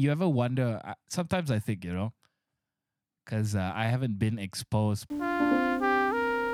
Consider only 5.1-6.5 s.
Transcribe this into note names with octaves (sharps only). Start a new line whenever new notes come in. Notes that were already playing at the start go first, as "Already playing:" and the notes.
Already playing: D4
F4
D4
C4
G4
A#4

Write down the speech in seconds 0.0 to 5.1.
you ever wonder? Sometimes I think, you know, because uh, I haven't been exposed